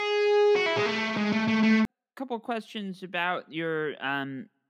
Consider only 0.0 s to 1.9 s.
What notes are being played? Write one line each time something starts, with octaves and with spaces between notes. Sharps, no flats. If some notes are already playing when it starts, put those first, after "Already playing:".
Already playing: G#4
F#4
E4
G#3
A3
G#3
A3
A3
A3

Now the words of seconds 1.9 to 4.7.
couple questions about your um,